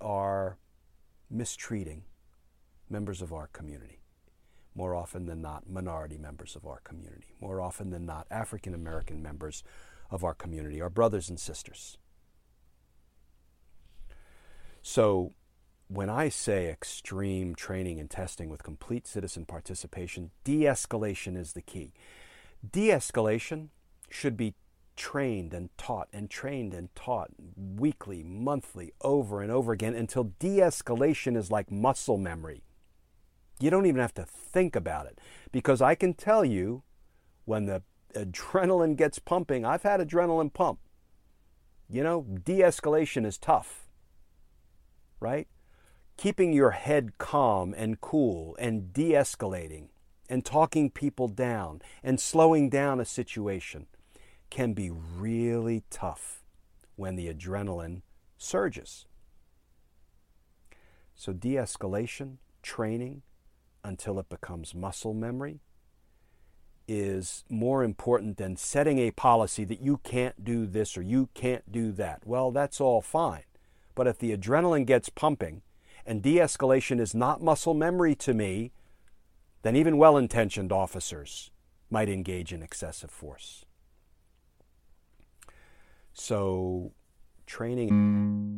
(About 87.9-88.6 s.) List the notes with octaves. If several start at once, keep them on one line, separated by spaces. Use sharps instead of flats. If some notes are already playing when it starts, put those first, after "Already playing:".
Already playing: G#2